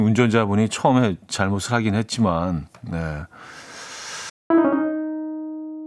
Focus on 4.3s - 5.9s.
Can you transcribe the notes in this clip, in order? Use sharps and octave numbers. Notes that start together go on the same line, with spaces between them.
E4
D#4
C#4
D#4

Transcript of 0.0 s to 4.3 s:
운전자분이 처음에 잘못을 하긴 했지만, 네.